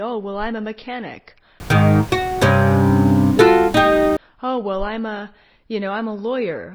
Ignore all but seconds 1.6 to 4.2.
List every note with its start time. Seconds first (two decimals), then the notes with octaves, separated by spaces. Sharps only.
1.70 G#2 D#3
2.12 F#4
2.41 G2 C3 C#4
3.39 F4 F#4 A4
3.74 D#4 G4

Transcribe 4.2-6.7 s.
Oh, well, I'm a, you know, I'm a lawyer.